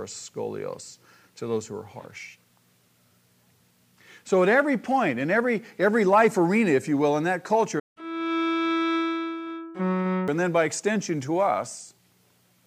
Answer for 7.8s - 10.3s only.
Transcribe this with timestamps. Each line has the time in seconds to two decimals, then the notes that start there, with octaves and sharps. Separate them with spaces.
8.03 E4
9.77 F#3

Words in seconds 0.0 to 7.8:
scolios, to those who are harsh. So at every point, in every, every life arena, if you will, in that culture,